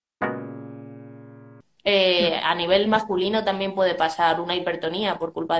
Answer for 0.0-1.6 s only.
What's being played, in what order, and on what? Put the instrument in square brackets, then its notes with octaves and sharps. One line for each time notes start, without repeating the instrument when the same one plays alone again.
[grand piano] A#2 C#3 [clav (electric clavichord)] G#3 B3 F#4 A#4